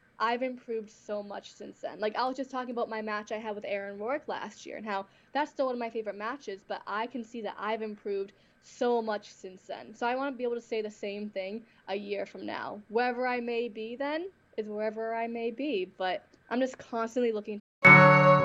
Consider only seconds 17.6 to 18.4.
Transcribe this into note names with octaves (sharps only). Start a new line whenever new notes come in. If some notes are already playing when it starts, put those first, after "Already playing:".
D3 F#3 C#5 C#7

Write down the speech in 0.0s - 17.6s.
I've improved so much since then. Like I was just talking about my match I had with Aaron Rourke last year and how that's still one of my favorite matches, but I can see that I've improved so much since then. So I want to be able to say the same thing a year from now. Wherever I may be then is wherever I may be, but I'm just constantly looking